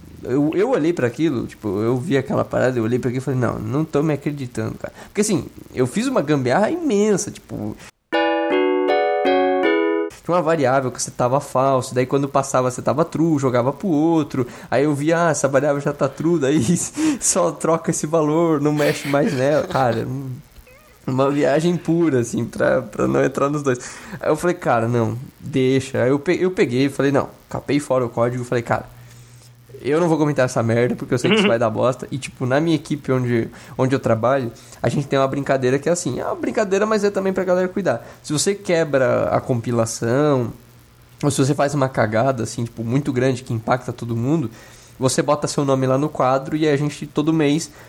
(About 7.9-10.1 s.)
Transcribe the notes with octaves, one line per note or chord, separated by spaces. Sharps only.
E4 B4 D5 G#5
D4 F#4 B4
G#4 B4 D5 F#5
C#4 F#4 C#5 F#5
E4 G#4 B4